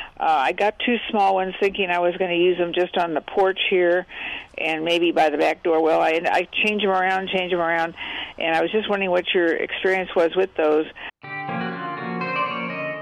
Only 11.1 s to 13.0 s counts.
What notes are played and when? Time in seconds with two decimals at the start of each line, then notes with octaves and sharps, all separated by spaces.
11.23 D3 G4
11.48 F3 A#3 C#4
11.61 F#4
11.72 D3 F4
11.97 F3 A#3 C#4 F#4
12.21 D3 C5
12.36 D5
12.46 F3 A#3 C#4 C#5
12.69 D3 D#5